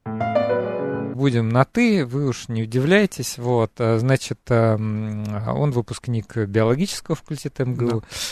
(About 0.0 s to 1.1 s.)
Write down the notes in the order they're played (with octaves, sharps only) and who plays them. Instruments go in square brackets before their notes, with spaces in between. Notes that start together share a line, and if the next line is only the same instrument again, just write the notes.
[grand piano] A2
[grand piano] A2 [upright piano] F5
[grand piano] B3 [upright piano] D5
[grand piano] F#3 [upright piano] B4
[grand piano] G#3
C#3
A2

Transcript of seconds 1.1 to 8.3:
будем на «ты», вы уж не удивляйтесь. Вот, а, значит, эм, он выпускник биологического факультета МГУ,